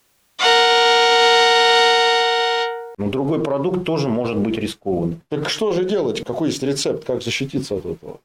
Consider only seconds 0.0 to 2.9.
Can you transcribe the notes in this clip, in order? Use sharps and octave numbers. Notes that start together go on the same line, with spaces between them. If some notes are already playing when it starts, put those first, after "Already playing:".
A#4 F#5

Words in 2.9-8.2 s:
Но другой продукт тоже может быть рискованным. Так что же делать? Какой есть рецепт? Как защититься от этого?